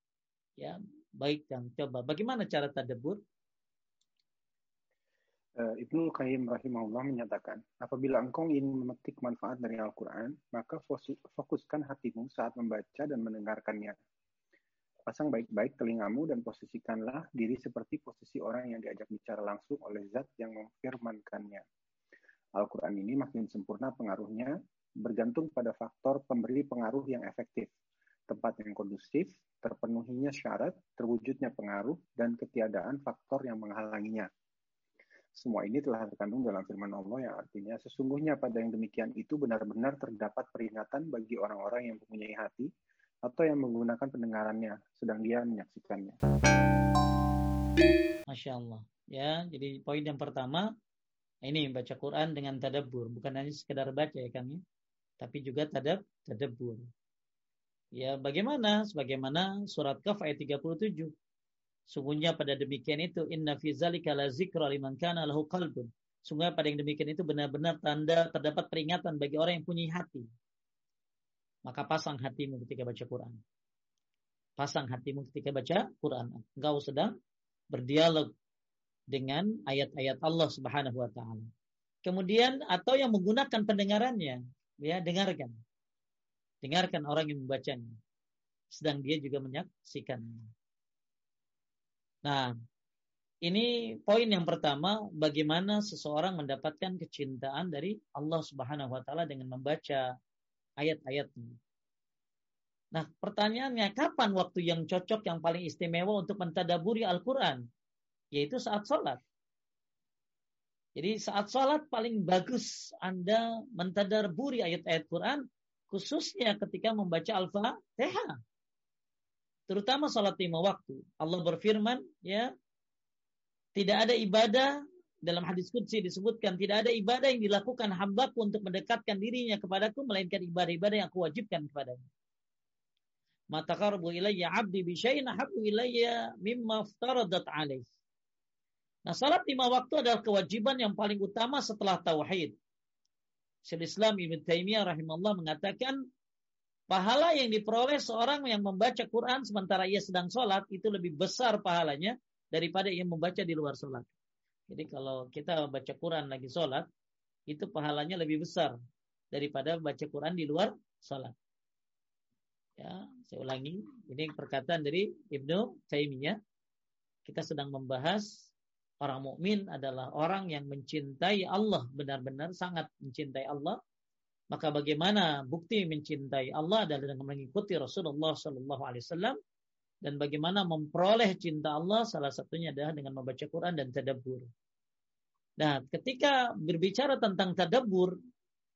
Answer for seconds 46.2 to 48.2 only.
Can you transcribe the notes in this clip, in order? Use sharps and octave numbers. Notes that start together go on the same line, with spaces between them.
C#2
C2 D4 G5
F#5 C6
E4 F4 D#5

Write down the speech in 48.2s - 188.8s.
Masya Allah. Ya, jadi poin yang pertama ini baca Quran dengan tadabbur, bukan hanya sekedar baca ya Kang ya, tapi juga tadab tadabbur. Ya, bagaimana? Sebagaimana surat Kaf ayat 37. Sungguhnya pada demikian itu inna fi zalika la zikra liman kana lahu qalbun. Sungguhnya pada yang demikian itu benar-benar tanda terdapat peringatan bagi orang yang punya hati. Maka pasang hatimu ketika baca Quran. Pasang hatimu ketika baca Quran. Engkau sedang berdialog dengan ayat-ayat Allah Subhanahu wa taala. Kemudian atau yang menggunakan pendengarannya, ya dengarkan. Dengarkan orang yang membacanya. Sedang dia juga menyaksikan. Nah, ini poin yang pertama, bagaimana seseorang mendapatkan kecintaan dari Allah Subhanahu wa taala dengan membaca ayat-ayatnya. Nah, pertanyaannya kapan waktu yang cocok yang paling istimewa untuk mentadaburi Al-Qur'an? yaitu saat sholat. Jadi saat sholat paling bagus Anda mentadarburi ayat-ayat Quran, khususnya ketika membaca Al-Fatihah. terutama salat lima waktu. Allah berfirman, ya, tidak ada ibadah dalam hadis qudsi disebutkan tidak ada ibadah yang dilakukan hambaku untuk mendekatkan dirinya kepadaku melainkan ibadah-ibadah yang aku wajibkan kepadanya. Mata karbu ilayya abdi bi syai'in habbu ilayya mimma ftaradat alaih. Nah, salat lima waktu adalah kewajiban yang paling utama setelah tauhid. Syekh Islam Ibn Taimiyah rahimahullah mengatakan pahala yang diperoleh seorang yang membaca Quran sementara ia sedang sholat itu lebih besar pahalanya daripada ia membaca di luar sholat. Jadi kalau kita baca Quran lagi sholat, itu pahalanya lebih besar daripada baca Quran di luar sholat. Ya, saya ulangi, ini perkataan dari Ibnu Taimiyah. Kita sedang membahas orang mukmin adalah orang yang mencintai Allah benar-benar sangat mencintai Allah. Maka bagaimana bukti mencintai Allah adalah dengan mengikuti Rasulullah Shallallahu Alaihi Wasallam dan bagaimana memperoleh cinta Allah salah satunya adalah dengan membaca Quran dan tadabbur. Nah, ketika berbicara tentang tadabbur